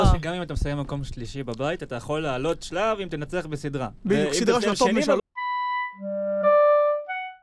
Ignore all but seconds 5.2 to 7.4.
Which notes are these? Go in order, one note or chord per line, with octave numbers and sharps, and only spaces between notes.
B5
G3
D5
F#5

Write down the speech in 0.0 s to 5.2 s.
אומר שגם אם אתה מסיים מקום שלישי בבית, אתה יכול לעלות שלב אם תנצח בסדרה. בדיוק, סדרה של הטוב שני משלוש.